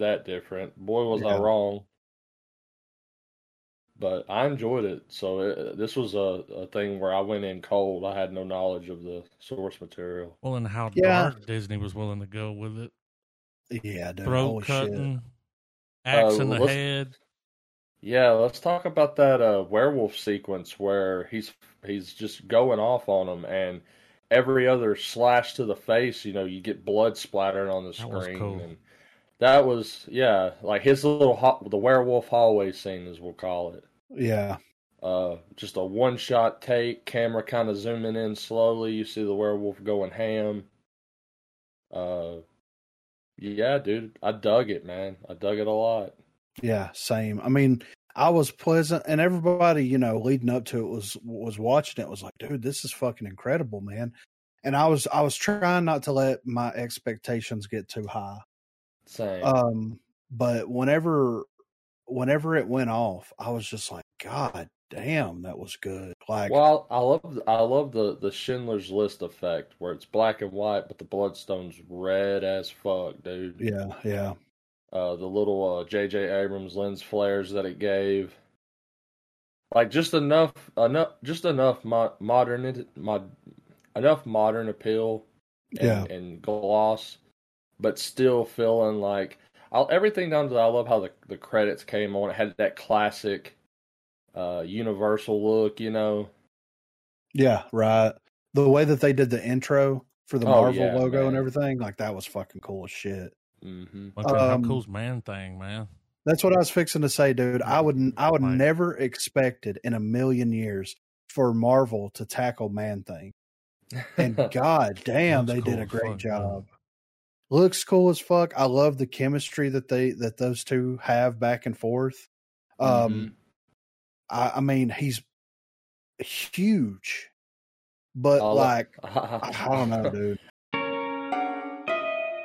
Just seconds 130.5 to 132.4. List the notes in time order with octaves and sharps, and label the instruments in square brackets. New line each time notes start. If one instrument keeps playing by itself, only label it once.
[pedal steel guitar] C#4 A#4 C#5
[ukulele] D4 G#4 F#5
[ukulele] F4 E5 [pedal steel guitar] D#5